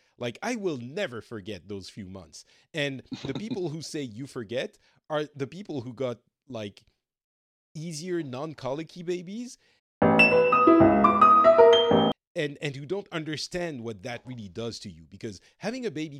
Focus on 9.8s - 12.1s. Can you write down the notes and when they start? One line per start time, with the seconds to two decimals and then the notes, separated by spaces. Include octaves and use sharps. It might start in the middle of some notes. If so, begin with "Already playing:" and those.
10.02 A1
10.19 E7
10.31 B4
10.52 D#6
10.67 E4
10.80 C#2
11.04 D6
11.21 D#6
11.44 E5
11.58 A#4
11.73 G7
11.91 A1